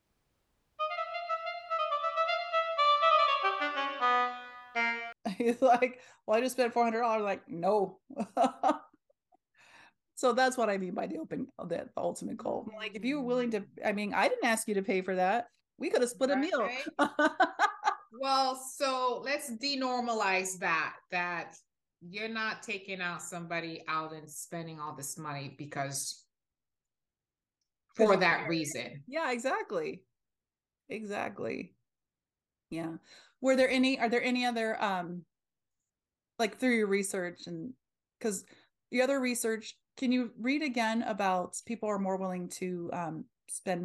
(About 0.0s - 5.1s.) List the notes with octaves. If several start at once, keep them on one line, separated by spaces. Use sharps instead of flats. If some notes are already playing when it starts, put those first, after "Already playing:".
D#5
F5
E5
F5
E5
F5
E5
D#5
D5
E5
E5
F5
E5
D5
E5
D#5
D5
C#5
G4
D4
C#4
B3
A#3